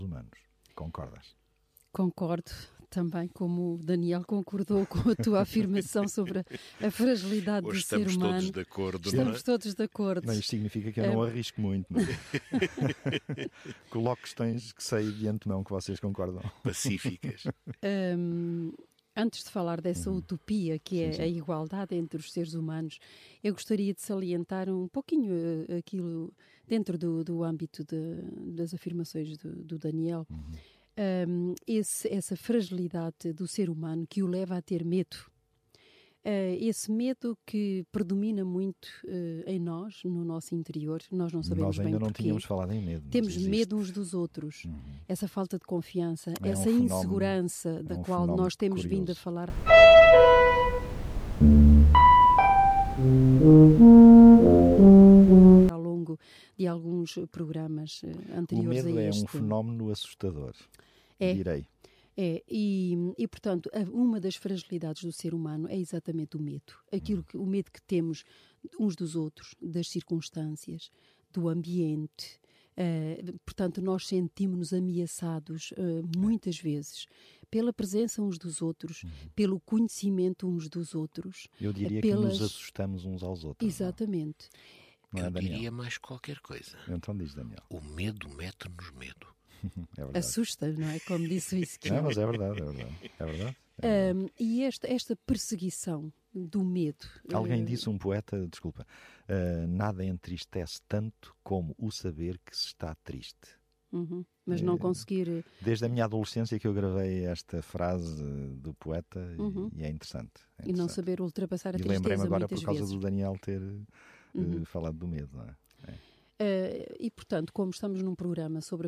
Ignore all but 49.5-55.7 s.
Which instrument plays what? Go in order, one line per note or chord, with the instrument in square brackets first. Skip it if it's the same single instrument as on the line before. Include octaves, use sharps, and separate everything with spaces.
[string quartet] E5
B4
[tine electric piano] D2
B5
G5
[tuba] C3
D#3
A#3
F2
G3
F#3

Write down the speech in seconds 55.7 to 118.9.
ao longo de alguns programas uh, anteriores o medo a é este. um fenómeno assustador, é. direi. É, e, e portanto, uma das fragilidades do ser humano é exatamente o medo. Aquilo que, o medo que temos uns dos outros, das circunstâncias, do ambiente. Uh, portanto, nós sentimos-nos ameaçados uh, muitas vezes pela presença uns dos outros, uhum. pelo conhecimento uns dos outros. Eu diria pelas... que nos assustamos uns aos outros. Exatamente. Não é, Eu diria mais qualquer coisa. Então diz, Daniel. O medo mete-nos medo. É. Assusta, não é? Como disse o Ezequiel. Não, mas é verdade, é verdade. É verdade. É Um, e esta, esta perseguição do medo. Alguém uh, disse, um poeta, desculpa, uh, nada entristece tanto como o saber que se está triste. Uhum, mas não Eh, conseguir. Desde a minha adolescência que eu gravei esta frase do poeta Uhum. e é interessante. é E não interessante. saber ultrapassar a E tristeza lembrei-me agora por causa vezes. do Daniel ter uh, Uhum. falado do medo, não é? Uh, e, portanto, como estamos num programa sobre